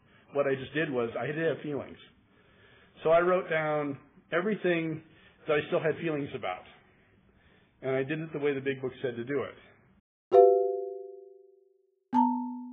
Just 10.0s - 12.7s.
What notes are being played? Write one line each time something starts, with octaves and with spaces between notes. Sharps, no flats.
F#4 G4 B4 F5
B3 A5 A#5